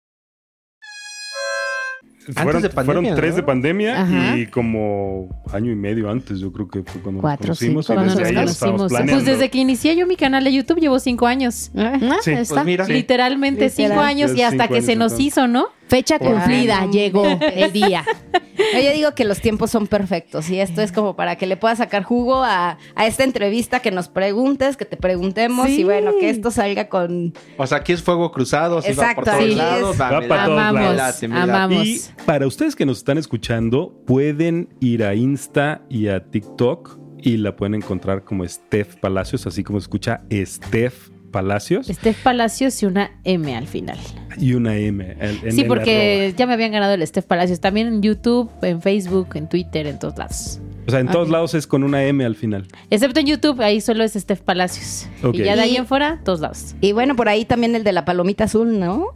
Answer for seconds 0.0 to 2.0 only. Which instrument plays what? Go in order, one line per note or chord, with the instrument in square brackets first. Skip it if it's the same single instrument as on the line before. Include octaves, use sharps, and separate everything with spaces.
[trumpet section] G#5
[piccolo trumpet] C5 [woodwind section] C#5 E5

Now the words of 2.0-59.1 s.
Fueron, de pandemia, fueron tres ¿no? de pandemia Ajá. y como año y medio antes, yo creo que fue cuando Cuatro, nos conocimos. cinco, y Cuando desde nos ahí conocimos. planeando. Pues desde que inicié yo mi canal de YouTube llevo cinco años. Ah, Sí, pues. Sí. Literalmente Literal. cinco años y hasta que se nos entonces. hizo, ¿no? Fecha cumplida, llegó el día. No, Yo digo que los tiempos son perfectos y esto es como para que le puedas sacar jugo a, a esta entrevista, que nos preguntes, que te preguntemos Sí. y bueno, que esto salga con... O sea, aquí es fuego cruzado, si va por Exacto, todos sí, lados. es- va, para todos Amamos, late. amamos. Y para ustedes que nos están escuchando, pueden ir a Insta y a TikTok y la pueden encontrar como Steph Palacios, así como escucha Steph Palacios Steph Palacios y una M al final. y una M. en- sí, porque ya me habían ganado el Steph Palacios. También en YouTube, en Facebook, en Twitter, en todos lados. O sea, en todos lados es con una M al final. Excepto en YouTube, ahí solo es Steph Palacios. Ok. Y ya de ahí en fuera, todos lados. Y bueno, por ahí también el de la palomita azul, ¿no?